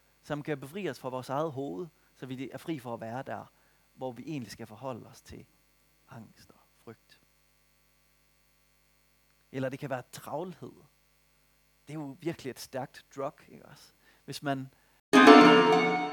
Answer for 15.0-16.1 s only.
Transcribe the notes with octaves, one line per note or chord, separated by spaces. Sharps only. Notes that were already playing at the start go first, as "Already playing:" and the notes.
B3 C4 D#4 G#4
B3 D4 F4 A4 F5 A#5
F3 A#5
F#5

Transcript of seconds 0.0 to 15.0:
som kan befri os fra vores eget hoved, så vi er fri for at være der, hvor vi egentlig skal forholde os til angst og frygt. Eller det kan være travlhed. Det er jo virkelig et stærkt drug, ikke også? Hvis man